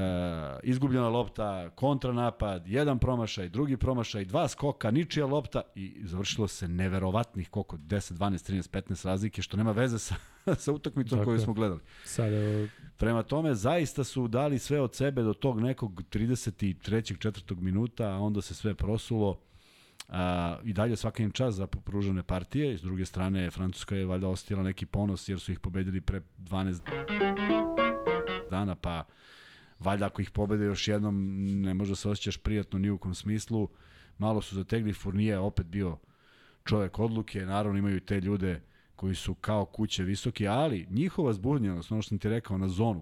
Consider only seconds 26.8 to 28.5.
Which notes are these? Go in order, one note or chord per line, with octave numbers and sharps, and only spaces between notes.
D3
C#3 A#4
G#3
G3 G4
G#3
A3 E4
A#3 C#5
F3 A#4
F#3